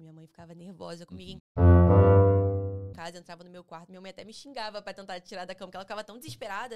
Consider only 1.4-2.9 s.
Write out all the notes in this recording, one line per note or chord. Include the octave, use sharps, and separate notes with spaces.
F2
G2